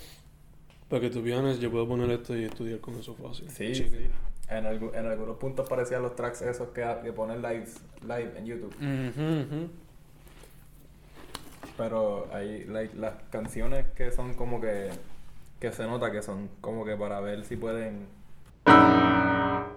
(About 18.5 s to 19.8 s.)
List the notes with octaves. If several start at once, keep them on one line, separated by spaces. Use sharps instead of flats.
A#1 F#2 D#4 B5 E6